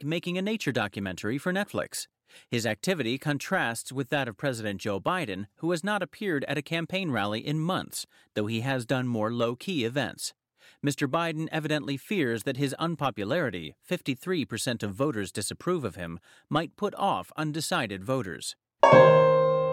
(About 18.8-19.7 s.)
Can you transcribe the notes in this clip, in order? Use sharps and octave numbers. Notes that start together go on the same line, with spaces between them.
C#5
D#3 C5